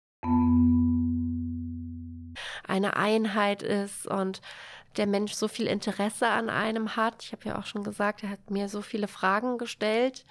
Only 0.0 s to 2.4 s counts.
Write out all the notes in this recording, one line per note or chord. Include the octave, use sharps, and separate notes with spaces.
F2 B3